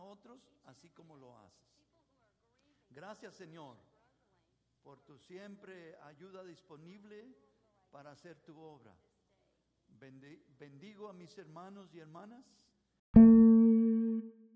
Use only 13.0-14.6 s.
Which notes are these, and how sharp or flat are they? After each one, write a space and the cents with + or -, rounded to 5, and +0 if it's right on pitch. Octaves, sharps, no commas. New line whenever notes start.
A3 +45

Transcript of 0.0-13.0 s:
otros, así como lo haces. Gracias, Señor, por tu siempre ayuda disponible para hacer tu obra. Bendigo a mis hermanos y hermanas